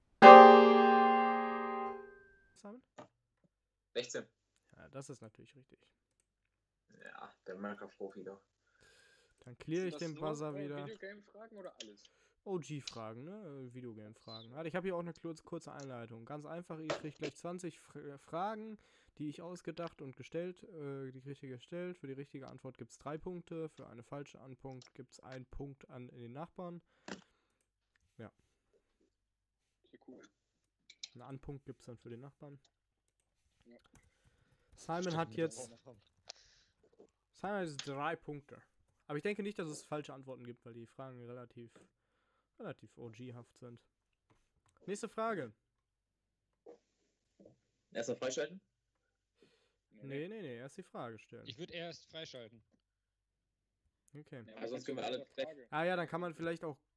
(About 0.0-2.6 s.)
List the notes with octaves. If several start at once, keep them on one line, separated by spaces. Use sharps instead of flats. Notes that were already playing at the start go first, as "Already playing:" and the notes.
A#3 G4 G#4 C5 D5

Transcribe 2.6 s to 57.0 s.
Simon? 16. Ja, das ist natürlich richtig. Ja, der Minecraft-Profi doch. Dann clear ich den Buzzer äh, wieder. Videogame-Fragen oder alles? OG-Fragen, ne? Äh, Videogame-Fragen. Warte, ich habe hier auch eine kurz, kurze Einleitung. Ganz einfach, ihr kriegt gleich 20 Fra Fragen, die ich ausgedacht und gestellt, äh, die richtige gestellt. Für die richtige Antwort gibt es drei Punkte, für eine falsche Antwort gibt es einen Punkt an den Nachbarn. Sehr cool. Einen Anpunkt gibt es dann für den Nachbarn. Ja. Simon Stimmt, hat jetzt Simon hat jetzt drei Punkte. Aber ich denke nicht, dass es falsche Antworten gibt, weil die Fragen relativ, relativ OG-haft sind. Nächste Frage. Erstmal freischalten. Nee, nee, nee, erst die Frage stellen. Ich würde erst freischalten. Okay. Ja, sonst können wir alle. Ah ja, dann kann man vielleicht auch,